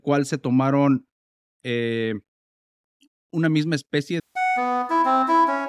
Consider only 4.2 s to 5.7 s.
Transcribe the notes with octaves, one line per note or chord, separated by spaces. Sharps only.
F#5
B3
E4
C4
E4
C#4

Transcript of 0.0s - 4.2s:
cual se tomaron eh, una misma especie